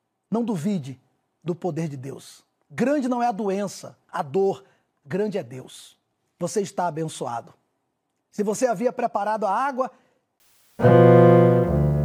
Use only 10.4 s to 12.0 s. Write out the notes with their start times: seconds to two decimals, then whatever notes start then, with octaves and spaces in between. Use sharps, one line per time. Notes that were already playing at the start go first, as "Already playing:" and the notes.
10.80 B2 F3
11.67 D2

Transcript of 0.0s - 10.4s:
não duvide do poder de Deus. Grande não é a doença, a dor, grande é Deus. Você está abençoado. Se você havia preparado a água